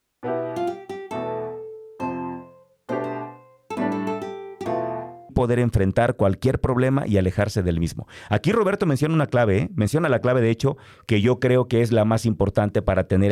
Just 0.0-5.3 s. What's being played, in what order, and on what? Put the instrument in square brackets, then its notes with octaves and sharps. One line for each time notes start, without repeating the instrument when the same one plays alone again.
[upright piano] B2 B3 E4 G4
[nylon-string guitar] F4
G4
G4
[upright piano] E2 B2 A3 [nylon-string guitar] A4
[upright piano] F2 C3 F3 [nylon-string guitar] C5
[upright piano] B2 A3 D4 G4 [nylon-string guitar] C5
[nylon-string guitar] C5
A4
[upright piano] A2 G3 D4 [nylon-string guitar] B4
[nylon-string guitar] A4
A4
G4
G4
[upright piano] E2 B2 A3 [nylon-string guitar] F4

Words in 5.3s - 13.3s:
poder enfrentar cualquier problema y alejarse del mismo. Aquí Roberto menciona una clave, ¿eh? menciona la clave de hecho que yo creo que es la más importante para tener